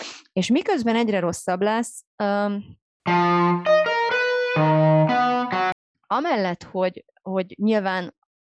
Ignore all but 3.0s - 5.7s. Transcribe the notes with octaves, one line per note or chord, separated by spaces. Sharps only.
F3
D#5
A#4
B4
D#3
B3
F#3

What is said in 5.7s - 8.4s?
amellett, hogy, hogy nyilván